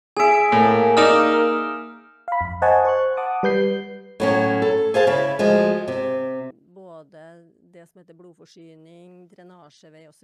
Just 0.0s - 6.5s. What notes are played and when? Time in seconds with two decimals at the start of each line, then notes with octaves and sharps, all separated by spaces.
0.17 G#4 E5 G#5 D7
0.52 A2 A#3
0.97 D#4 D5 D#6 F6 E7
2.28 F5 B5
2.41 F2
2.62 C5 D#5 F#5 G#5 A5 C#6
2.85 C5 C#6 F#6
3.17 F#5 A5 D6 D#6
3.43 G3 B4 G6 C7
4.20 A2 F#3 C#4
4.62 A4
4.94 G#4 C5 F5 A5
5.07 C#3 E4
5.39 D2 F3 G#3
5.88 C3